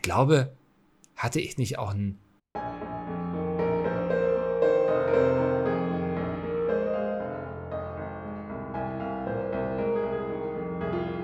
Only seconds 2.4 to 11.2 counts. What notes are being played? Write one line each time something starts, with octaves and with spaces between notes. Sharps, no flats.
A#1 G#5
A#1
F2
D#3
A#1 A#4
A#1 C5
A#3 C5
A#3
D#3 C5
F1 D#5
A#4
C3 C5
D#3
F2 G#4
D#3
A#1
A#3
G#3 C5
D#5
G#3 F5
F1
F1
G#1 D#5
G#1
G#3
C2
C2 G#5
C2 F5
A#2 C5
C2
G#3 A#4
G#4
C2
G#4
D#3
F2
C2 G#4
F4